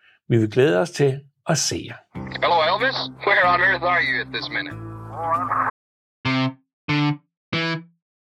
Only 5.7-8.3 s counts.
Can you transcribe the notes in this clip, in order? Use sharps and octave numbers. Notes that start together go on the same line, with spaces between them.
C3
D3
E3